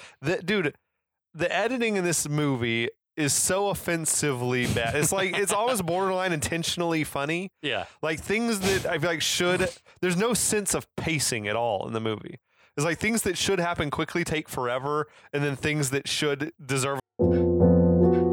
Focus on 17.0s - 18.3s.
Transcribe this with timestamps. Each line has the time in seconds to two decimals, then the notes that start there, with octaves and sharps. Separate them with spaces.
17.19 F2 F3 B3
17.60 F2 F3 B3
18.00 F3 B3 F#4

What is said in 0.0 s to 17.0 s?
The, dude, the editing in this movie is so offensively bad. It's like it's almost borderline intentionally funny. Yeah. Like things that I feel like should there's no sense of pacing at all in the movie. It's like things that should happen quickly take forever, and then things that should deserve